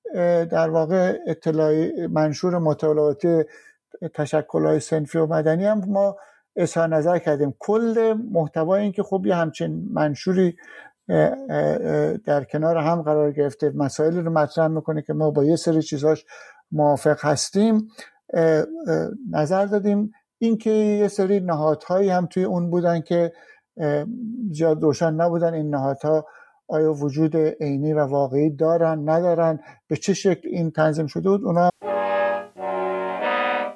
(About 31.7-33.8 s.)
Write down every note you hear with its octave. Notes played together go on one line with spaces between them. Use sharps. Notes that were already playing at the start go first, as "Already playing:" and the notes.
G2 A#2 G#4
F#2 A#2 F#3
G#2 G3 A#3 B3